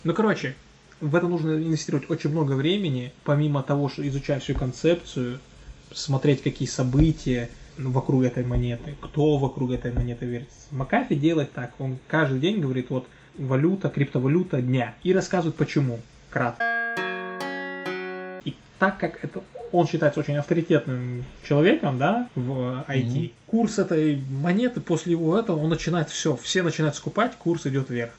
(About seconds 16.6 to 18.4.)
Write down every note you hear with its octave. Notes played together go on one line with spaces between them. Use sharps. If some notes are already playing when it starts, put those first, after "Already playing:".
Already playing: A#3
F#3
C#4
F#3